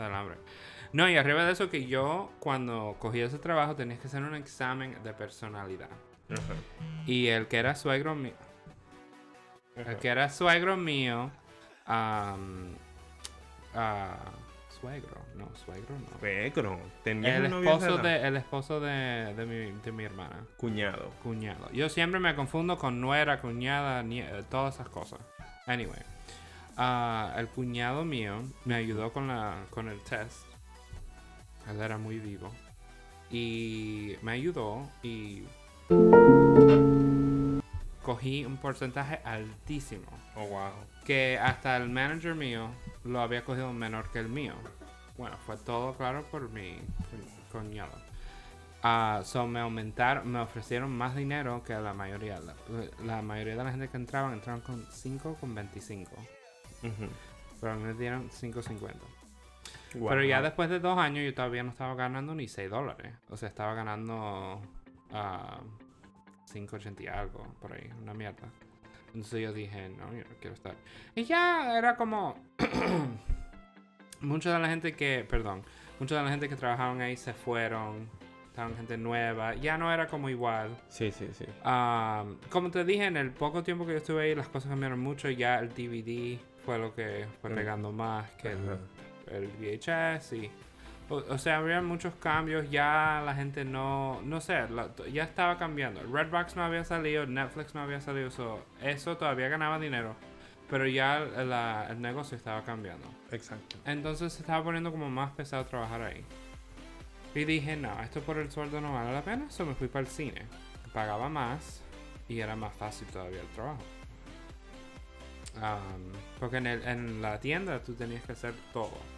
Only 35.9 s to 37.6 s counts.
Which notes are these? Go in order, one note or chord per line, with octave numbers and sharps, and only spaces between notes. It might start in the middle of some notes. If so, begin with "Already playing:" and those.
Already playing: F3 A4
A3
A#4
C#3
C#3 A4